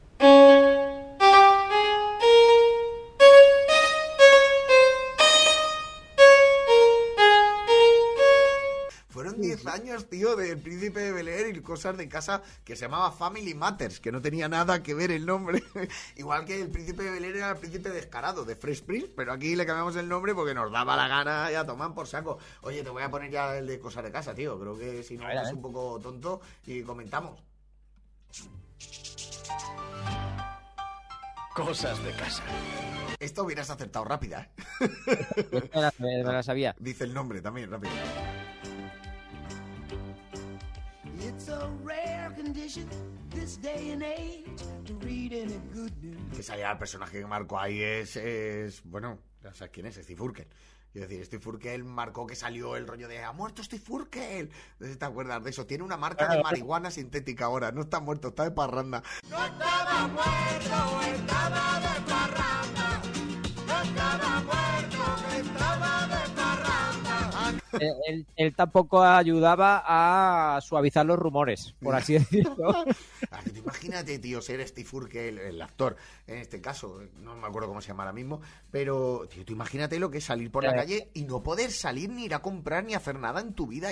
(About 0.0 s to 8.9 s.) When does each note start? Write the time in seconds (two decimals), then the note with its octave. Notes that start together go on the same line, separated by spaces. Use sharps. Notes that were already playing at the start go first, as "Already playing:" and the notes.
0.21 C#4
1.20 G4
1.71 G#4
2.20 A#4
3.20 C#5
3.69 D#5
4.19 C#5
4.69 C5
5.19 D#5
6.18 C#5
6.67 A#4
7.18 G#4
7.68 A#4
8.17 C#5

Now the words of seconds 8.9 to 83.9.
Fueron 10 años, tío, del Príncipe de Bel Air y cosas de casa que se llamaba Family Matters, que no tenía nada que ver el nombre. Igual que el Príncipe de Bel Air era el Príncipe Descarado, de Fresh Prince, pero aquí le cambiamos el nombre porque nos daba la gana ya toman por saco. Oye, te voy a poner ya el de cosas de casa, tío. Creo que si no A ver, a es ver. un poco tonto y comentamos. Cosas de casa. Esto hubieras acertado rápida, ¿eh? Me la, me la sabía. Dice el nombre también, rápido. Que salía el personaje que marcó ahí es, es bueno, ya sabes quién es, Steve Urkel. Es decir, Steve Urkel marcó que salió el rollo de ¡Ha muerto Steve Urkel! No te acuerdas de eso. Tiene una marca de marihuana sintética ahora. No está muerto, está de parranda. Él, él- él tampoco ayudaba a suavizar los rumores, por así decirlo. Ah, imagínate, tío, ser Steve Urkel, el actor, en este caso, no me acuerdo cómo se llama ahora mismo, pero, tío, tú imagínate lo que es salir por la Eh. calle y no poder salir ni ir a comprar ni hacer nada en tu vida